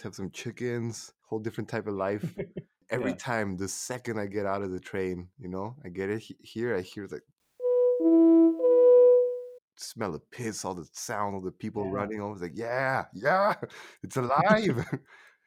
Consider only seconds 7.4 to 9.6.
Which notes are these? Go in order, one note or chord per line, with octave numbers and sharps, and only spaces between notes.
B4
E4
B4